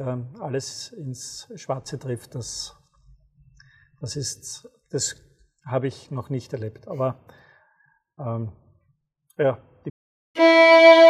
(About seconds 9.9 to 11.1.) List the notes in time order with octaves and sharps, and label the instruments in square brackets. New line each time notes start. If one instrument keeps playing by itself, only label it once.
[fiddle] E4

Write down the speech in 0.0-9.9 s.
ähm, alles ins Schwarze trifft, das, das ist, das habe ich noch nicht erlebt. Aber ähm, ja, die